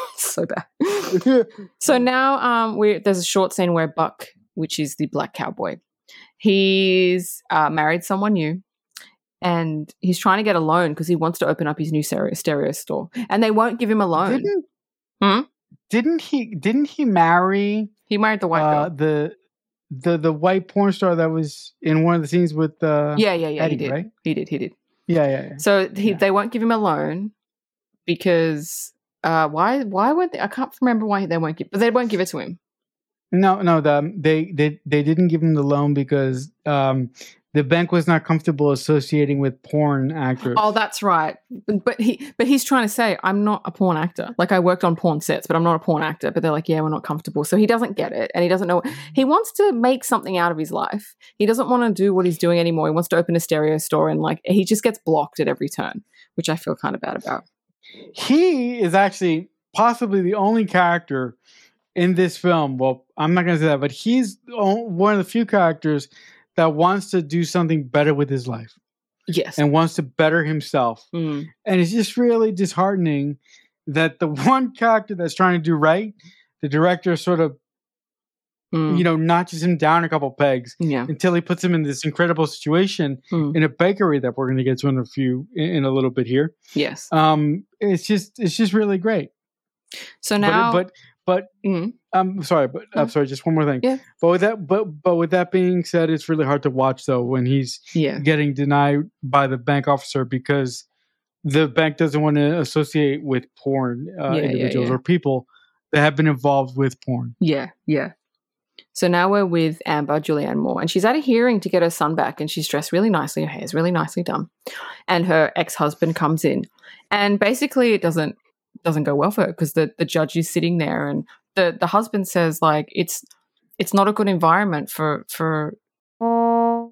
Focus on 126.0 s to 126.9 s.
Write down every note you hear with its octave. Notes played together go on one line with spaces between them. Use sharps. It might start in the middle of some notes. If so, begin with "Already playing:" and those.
A#3